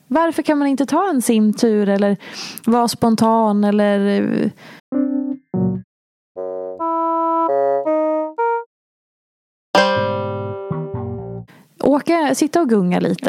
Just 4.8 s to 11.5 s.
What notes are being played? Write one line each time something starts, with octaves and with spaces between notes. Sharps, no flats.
C4 D4
C#2 A#2 F#3
F#2
E4
C#3
D#4
A#4
G3 C5
G#2 B2 D3
D#3 E3 B3
F#2 A#2 A#3
A#1